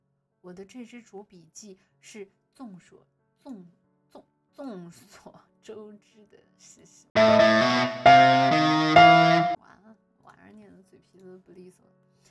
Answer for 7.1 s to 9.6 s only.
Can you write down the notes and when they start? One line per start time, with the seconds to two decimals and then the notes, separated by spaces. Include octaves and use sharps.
7.16 A2 E5
7.28 D#5
7.39 A2 E5
7.61 B2
8.06 C3 F5
8.52 D#3
8.96 E3 F5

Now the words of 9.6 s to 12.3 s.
完了，晚上念的嘴皮子都不利索了。